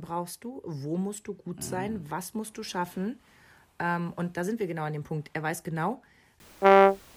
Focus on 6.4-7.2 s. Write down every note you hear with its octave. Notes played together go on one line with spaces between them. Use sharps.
G3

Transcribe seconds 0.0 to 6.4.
brauchst du? Wo musst du gut sein? Was musst du schaffen? Ähm, und da sind wir genau an dem Punkt. Er weiß genau,